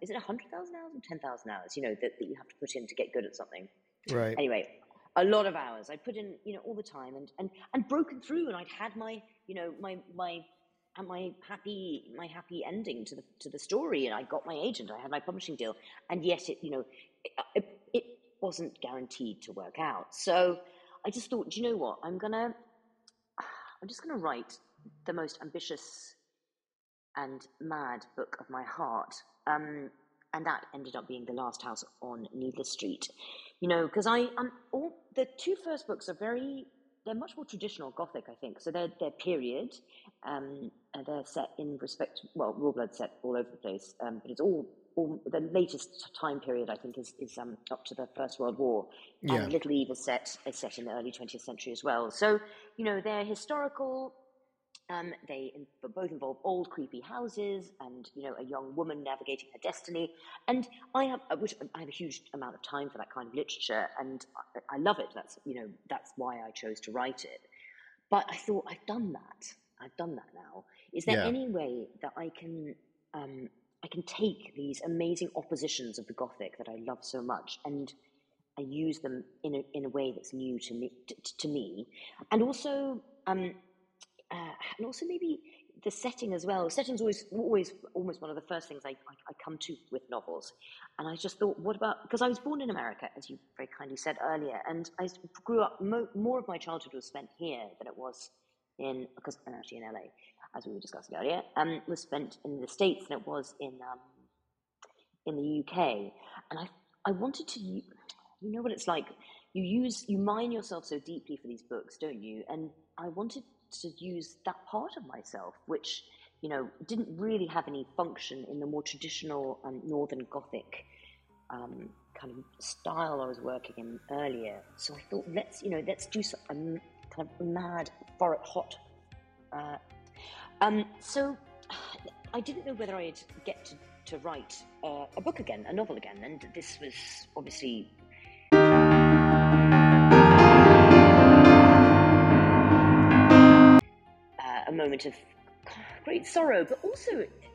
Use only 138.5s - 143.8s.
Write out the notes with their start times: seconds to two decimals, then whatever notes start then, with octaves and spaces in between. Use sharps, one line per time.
138.52 D#3 D#4 G4
138.72 D#2
138.91 D#2
139.12 D#3
139.31 D#3
139.52 D#3
139.72 D#2
139.92 D#2
140.11 F2 G4 A#4
140.31 G1
140.38 F4 G#4
140.51 F2
140.64 D#4 G4
140.71 G1
140.91 F2 D4 F4
141.12 G1
141.17 C4 D#4
141.30 D3
141.44 D4 F4
141.50 G1
141.71 G#1
141.90 D#3
142.11 D#3
142.30 G#2
142.51 G#1
142.71 D#3
142.91 G#1
143.11 G#1
143.30 D#3 C4 D#4
143.50 G#1